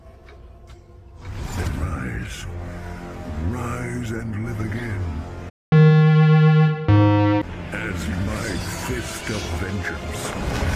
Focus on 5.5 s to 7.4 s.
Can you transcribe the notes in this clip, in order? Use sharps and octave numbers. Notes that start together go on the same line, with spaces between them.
D#3
G#2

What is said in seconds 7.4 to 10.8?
As my fist of vengeance.